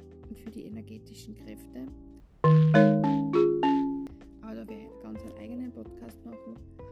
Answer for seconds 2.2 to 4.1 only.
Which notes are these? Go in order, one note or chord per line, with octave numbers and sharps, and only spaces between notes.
D#3
G#3 D#4 A#4 C#5
C#4
F4 G#4
C#4